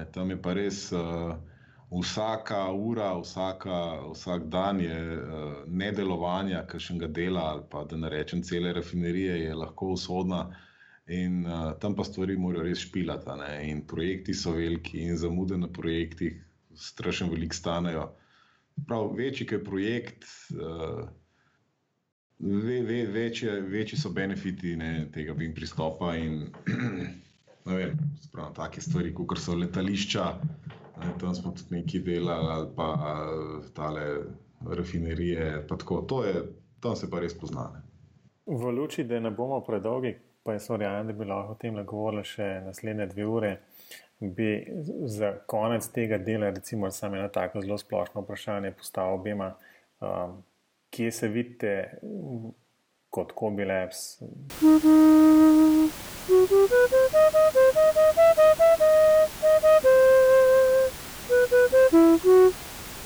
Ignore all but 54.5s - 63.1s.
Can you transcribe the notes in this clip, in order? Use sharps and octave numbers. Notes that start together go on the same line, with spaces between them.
D#4
D#4
F#4
G4
B4
C5
D#5
D#5
C5
D#5
D#5
E5
D#5
E5
D#5
D#5
D#5
C5
B4
B4
C5
E4
F#4